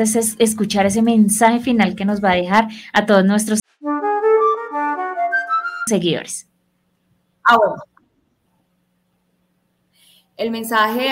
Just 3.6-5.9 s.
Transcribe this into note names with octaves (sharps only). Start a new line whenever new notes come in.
D4
G#4
A4
D6
A#4
D4
F#4
F5
G6
E6
F6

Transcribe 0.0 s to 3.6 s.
escuchar ese mensaje final que nos va a dejar a todos nuestros